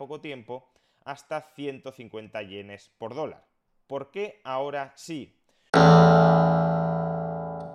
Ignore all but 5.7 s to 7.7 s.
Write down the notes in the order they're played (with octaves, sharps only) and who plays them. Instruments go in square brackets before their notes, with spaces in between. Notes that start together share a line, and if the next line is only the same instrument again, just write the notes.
[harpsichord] A1 E2